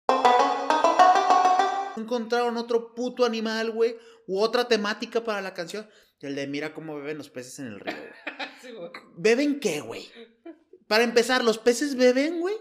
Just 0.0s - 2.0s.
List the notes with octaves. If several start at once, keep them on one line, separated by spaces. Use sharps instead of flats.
C4
B3
C#4
D#4
E4
F#4
G4
F#4
F#4
G4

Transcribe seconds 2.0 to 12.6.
encontraron otro puto animal, güey, u otra temática para la canción. El de mira cómo beben los peces en el río, güey. ¿Beben qué, güey? Para empezar, ¿los peces beben, güey?